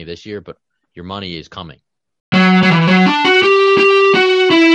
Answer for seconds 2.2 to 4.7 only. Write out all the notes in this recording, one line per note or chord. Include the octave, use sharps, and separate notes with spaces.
F#3
F#3
E3
F#3
D4
F#4
G4
G4
F#4
E4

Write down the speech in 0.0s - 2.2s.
this year, but your money is coming.